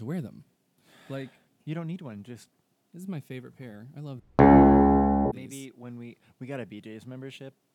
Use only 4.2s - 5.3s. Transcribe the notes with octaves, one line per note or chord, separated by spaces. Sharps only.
C#2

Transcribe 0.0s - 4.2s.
wear them. Like You don't need one. Just this is my favorite pair. I love